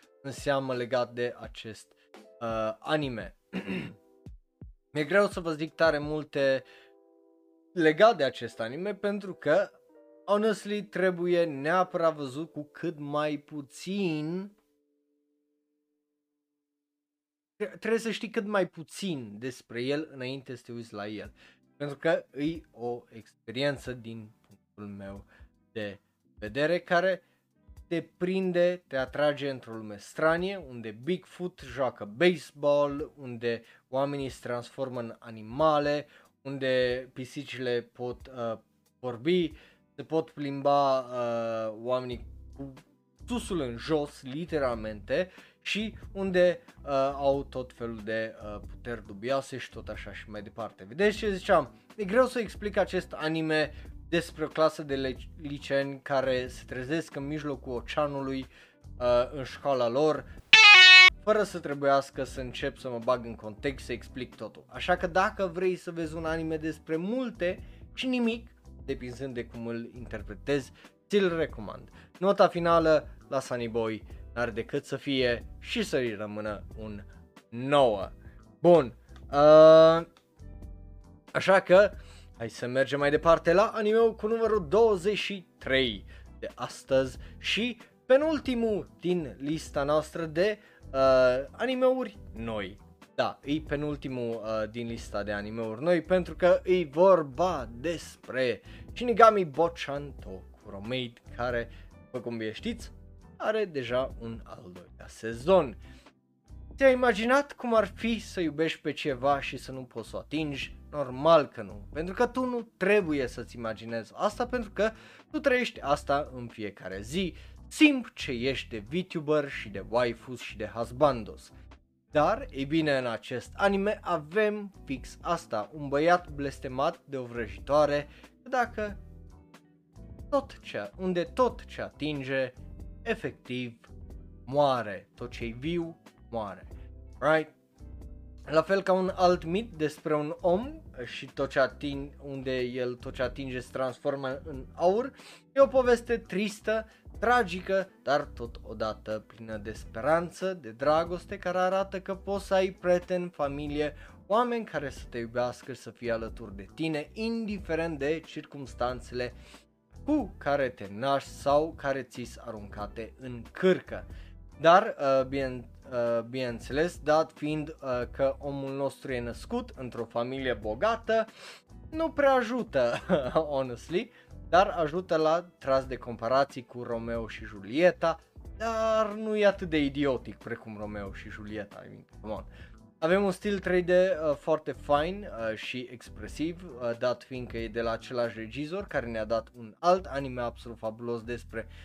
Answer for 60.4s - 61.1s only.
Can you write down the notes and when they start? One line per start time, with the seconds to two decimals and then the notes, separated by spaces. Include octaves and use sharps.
60.55 A4
60.64 G#4
60.75 F#4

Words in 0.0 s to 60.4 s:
în seamă legat de acest uh, anime. Mi-e greu să vă zic tare multe legat de acest anime pentru că honestly trebuie neapărat văzut cu cât mai puțin trebuie să știi cât mai puțin despre el înainte să te uiți la el. Pentru că e o experiență din punctul meu de vedere care te prinde, te atrage într-o lume stranie, unde Bigfoot joacă baseball, unde oamenii se transformă în animale, unde pisicile pot uh, vorbi, se pot plimba uh, oamenii cu susul în jos, literalmente, și unde uh, au tot felul de uh, puteri dubioase și tot așa și mai departe. Vedeți ce ziceam? E greu să explic acest anime despre o clasă de liceeni care se trezesc în mijlocul oceanului uh, în școala lor,